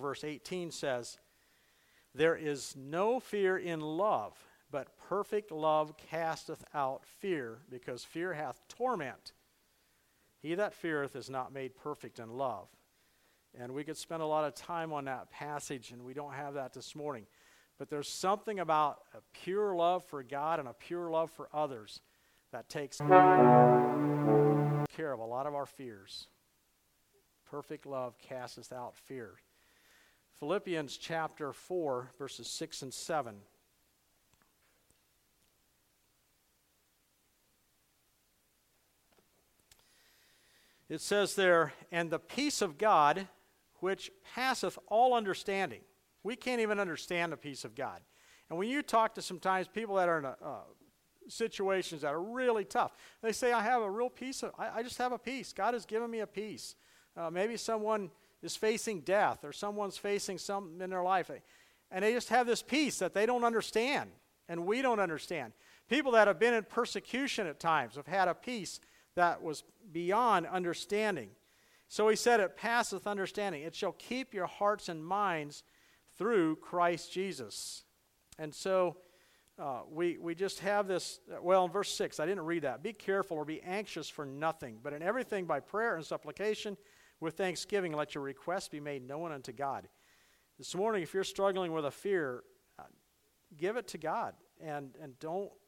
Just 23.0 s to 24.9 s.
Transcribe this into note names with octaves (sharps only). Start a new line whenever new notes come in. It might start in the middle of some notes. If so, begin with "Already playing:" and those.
Already playing: D3
F#3
B2
A2